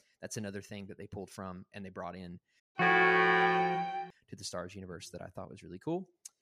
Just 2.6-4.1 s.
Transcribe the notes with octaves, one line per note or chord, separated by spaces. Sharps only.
A2 F3 F#4 G5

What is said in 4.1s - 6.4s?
to the Star Wars universe that I thought was really cool.